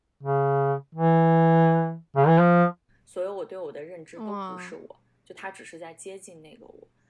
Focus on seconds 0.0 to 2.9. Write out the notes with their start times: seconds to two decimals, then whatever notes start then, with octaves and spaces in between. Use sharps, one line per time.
0.23 C#3
0.95 E3
2.17 C#3
2.28 E3
2.39 F3